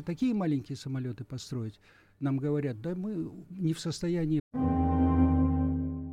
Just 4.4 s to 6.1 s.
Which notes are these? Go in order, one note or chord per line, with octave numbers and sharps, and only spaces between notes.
E2 D#3 C4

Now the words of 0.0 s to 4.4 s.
такие маленькие самолеты построить, нам говорят, да мы не в состоянии